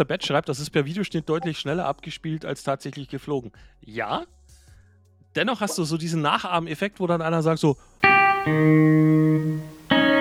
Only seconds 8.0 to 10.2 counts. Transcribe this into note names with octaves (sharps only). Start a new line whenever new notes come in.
G4
D#3
C#4 D#4